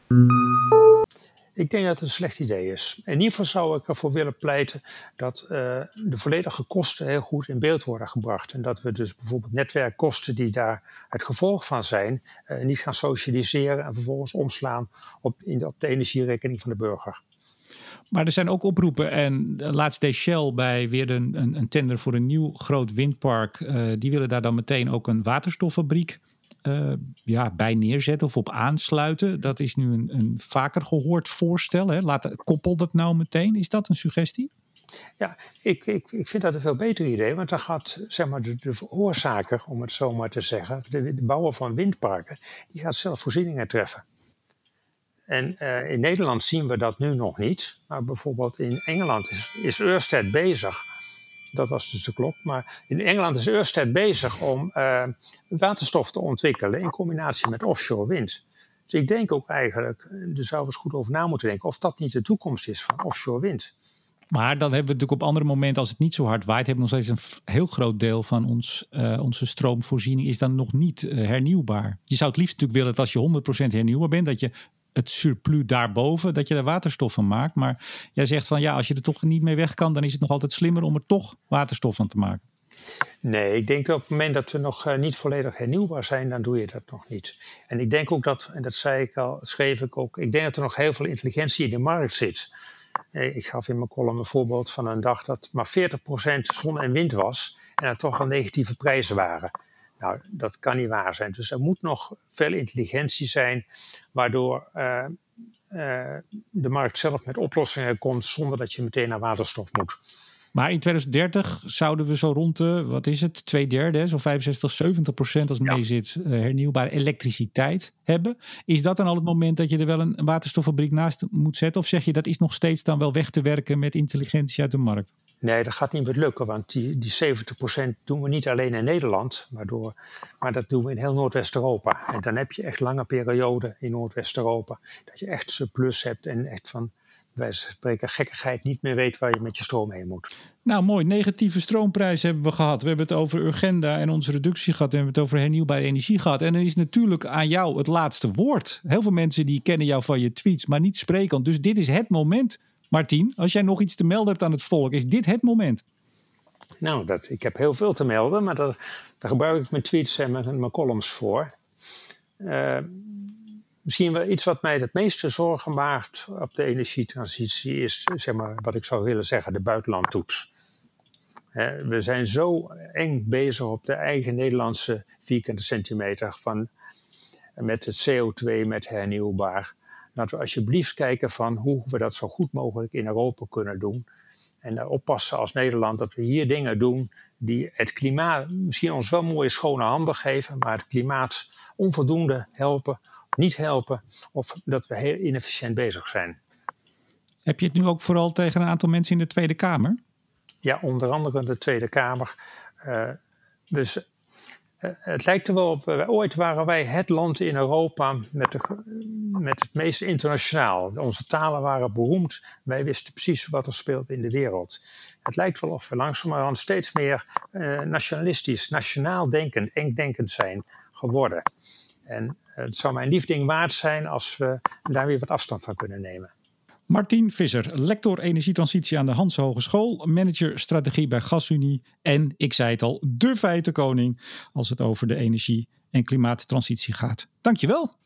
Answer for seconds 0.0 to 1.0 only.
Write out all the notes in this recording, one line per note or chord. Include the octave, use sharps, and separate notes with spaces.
B2
D#6
A4